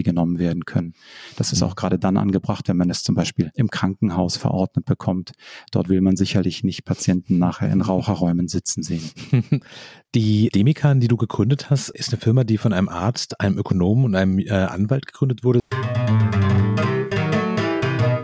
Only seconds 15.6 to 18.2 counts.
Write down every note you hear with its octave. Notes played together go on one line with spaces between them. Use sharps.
C3
B2
B2
A2
G2
G2
C3
B2
A2
D#3
C3 E3
G3
D#3 F#3
F#3 A3
E3 G3
C3 E3
B2 D#3